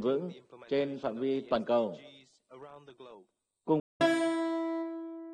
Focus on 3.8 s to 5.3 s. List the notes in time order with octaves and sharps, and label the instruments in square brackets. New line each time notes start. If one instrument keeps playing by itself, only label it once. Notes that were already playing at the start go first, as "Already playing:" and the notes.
[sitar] E4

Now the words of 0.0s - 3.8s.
vững trên phạm vi toàn cầu. Cùng